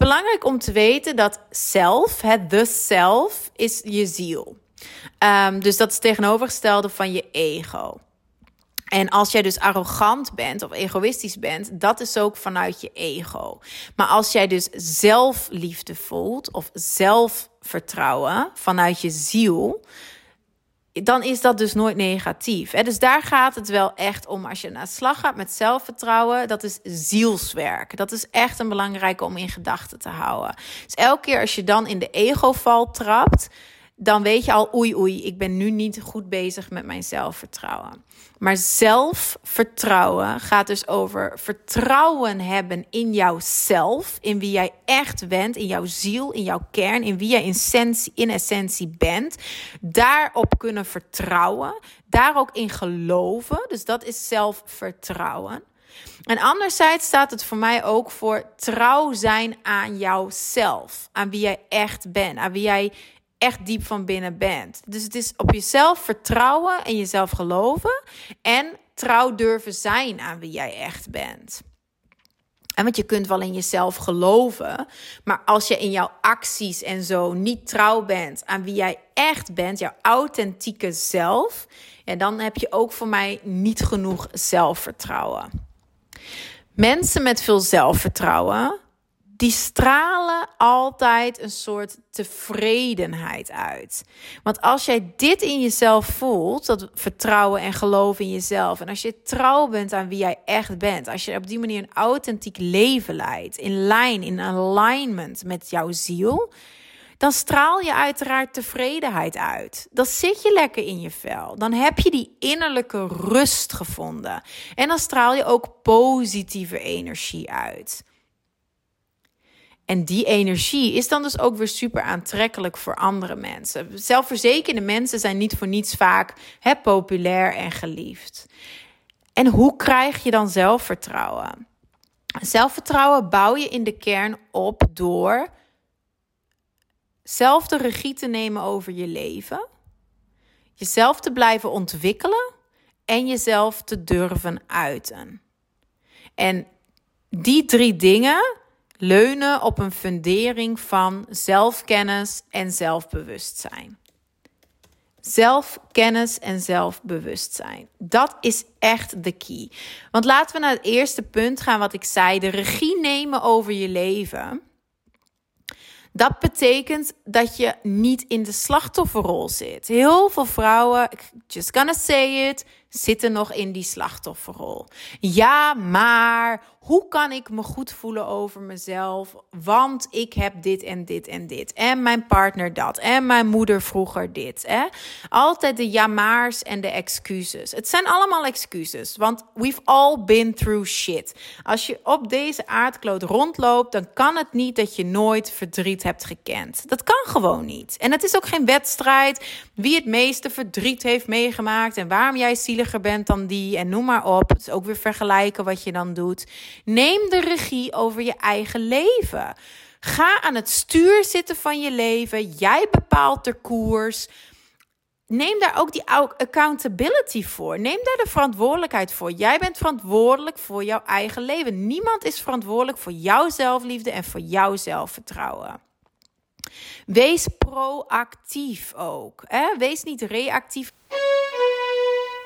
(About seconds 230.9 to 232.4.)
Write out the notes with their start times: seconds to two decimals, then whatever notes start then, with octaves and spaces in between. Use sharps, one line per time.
231.14 C#5
231.56 B4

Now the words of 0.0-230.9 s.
belangrijk om te weten dat zelf, het de zelf, is je ziel. Um, dus dat is tegenovergestelde van je ego. En als jij dus arrogant bent of egoïstisch bent, dat is ook vanuit je ego. Maar als jij dus zelfliefde voelt of zelfvertrouwen vanuit je ziel, dan is dat dus nooit negatief. Dus daar gaat het wel echt om. Als je naar slag gaat met zelfvertrouwen, dat is zielswerk. Dat is echt een belangrijke om in gedachten te houden. Dus elke keer als je dan in de ego-val trapt, dan weet je al, oei oei, ik ben nu niet goed bezig met mijn zelfvertrouwen. Maar zelfvertrouwen gaat dus over vertrouwen hebben in jouzelf, in wie jij echt bent, in jouw ziel, in jouw kern, in wie jij in essentie, in essentie bent. Daarop kunnen vertrouwen, daar ook in geloven. Dus dat is zelfvertrouwen. En anderzijds staat het voor mij ook voor trouw zijn aan jouzelf, aan wie jij echt bent, aan wie jij echt diep van binnen bent. Dus het is op jezelf vertrouwen en jezelf geloven en trouw durven zijn aan wie jij echt bent. En want je kunt wel in jezelf geloven, maar als je in jouw acties en zo niet trouw bent aan wie jij echt bent, jouw authentieke zelf, en dan heb je ook voor mij niet genoeg zelfvertrouwen. Mensen met veel zelfvertrouwen die stralen altijd een soort tevredenheid uit. Want als jij dit in jezelf voelt, dat vertrouwen en geloof in jezelf, en als je trouw bent aan wie jij echt bent, als je op die manier een authentiek leven leidt, in lijn, in alignment met jouw ziel, dan straal je uiteraard tevredenheid uit. Dan zit je lekker in je vel. Dan heb je die innerlijke rust gevonden. En dan straal je ook positieve energie uit. En die energie is dan dus ook weer super aantrekkelijk voor andere mensen. Zelfverzekerde mensen zijn niet voor niets vaak hè, populair en geliefd. En hoe krijg je dan zelfvertrouwen? Zelfvertrouwen bouw je in de kern op door zelf de regie te nemen over je leven, jezelf te blijven ontwikkelen en jezelf te durven uiten. En die drie dingen leunen op een fundering van zelfkennis en zelfbewustzijn. Zelfkennis en zelfbewustzijn. Dat is echt de key. Want laten we naar het eerste punt gaan wat ik zei: de regie nemen over je leven. Dat betekent dat je niet in de slachtofferrol zit. Heel veel vrouwen, just gonna say it, zitten nog in die slachtofferrol. Ja, maar hoe kan ik me goed voelen over mezelf? Want ik heb dit en dit en dit. En mijn partner dat. En mijn moeder vroeger dit. Hè? Altijd de ja-maars en de excuses. Het zijn allemaal excuses. Want we've all been through shit. Als je op deze aardkloot rondloopt, dan kan het niet dat je nooit verdriet hebt gekend. Dat kan gewoon niet. En het is ook geen wedstrijd wie het meeste verdriet heeft meegemaakt en waarom jij zielig bent dan die en noem maar op. Het is ook weer vergelijken wat je dan doet. Neem de regie over je eigen leven. Ga aan het stuur zitten van je leven. Jij bepaalt de koers. Neem daar ook die accountability voor. Neem daar de verantwoordelijkheid voor. Jij bent verantwoordelijk voor jouw eigen leven. Niemand is verantwoordelijk voor jouw zelfliefde en voor jouw zelfvertrouwen. Wees proactief ook. Hè? Wees niet reactief.